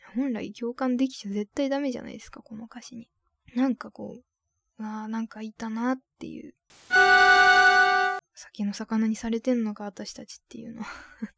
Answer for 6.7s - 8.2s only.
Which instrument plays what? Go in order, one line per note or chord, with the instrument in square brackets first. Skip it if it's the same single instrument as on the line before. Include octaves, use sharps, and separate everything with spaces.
[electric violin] G4 F#5 [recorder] F#6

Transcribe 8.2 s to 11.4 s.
先の魚にされてんのか、私たちっていうの